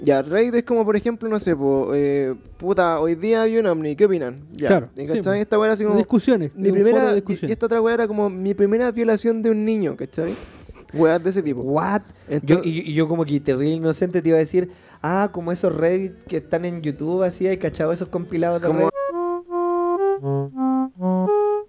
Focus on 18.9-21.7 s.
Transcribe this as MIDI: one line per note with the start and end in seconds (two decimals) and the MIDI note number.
18.94 19.09 73
19.11 19.36 65
19.48 19.94 65
19.97 20.13 67
20.20 20.43 49
20.51 20.83 60
20.98 21.22 54
21.27 21.58 68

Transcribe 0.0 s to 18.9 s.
Ya, Reddit es como, por ejemplo, no sé, po, eh, puta, hoy día hay un Omni, ¿qué opinan? Ya, Claro, ¿y ¿cachai? Esta era así como... discusiones. Mi primera, y, esta otra wea era como mi primera violación de un niño, ¿cachai? Weas de ese tipo. What? Yo, y, y yo como que terrible inocente te iba a decir, ah, como esos Reddit que están en YouTube así, hay cachado esos compilados de como